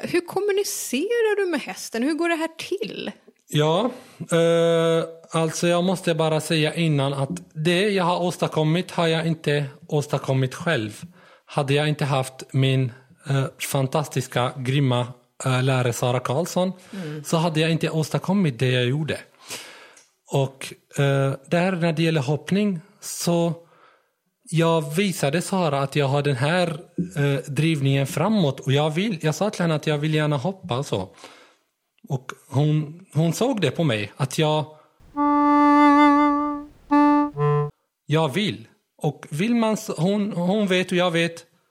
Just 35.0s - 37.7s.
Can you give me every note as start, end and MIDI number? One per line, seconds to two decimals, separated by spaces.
35.17 36.64 62
36.92 37.24 62
37.36 37.63 50